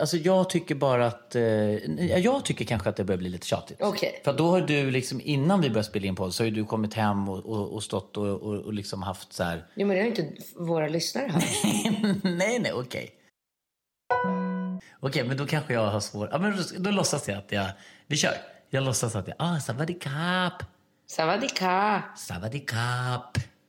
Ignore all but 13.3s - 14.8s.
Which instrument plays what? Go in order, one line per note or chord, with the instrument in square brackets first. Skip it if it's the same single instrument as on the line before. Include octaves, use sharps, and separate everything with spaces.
[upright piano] B4
[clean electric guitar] F#3 E5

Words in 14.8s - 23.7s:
Okej, men då kanske jag har svårt... Ja, men då, då låtsas jag att jag... Vi kör. Jag låtsas att jag... Ah, savadikap. Savadika, Savadikap.